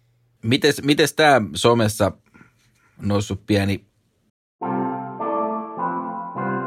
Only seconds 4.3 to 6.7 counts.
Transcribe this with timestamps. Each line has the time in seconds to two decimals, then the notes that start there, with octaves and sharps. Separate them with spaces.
4.61 C3 G3 C4 F4 A4
5.19 A3 E4 A4 D5
5.77 F3 A3 C4 F4 B4
6.35 C3 G3 B3 F4 C5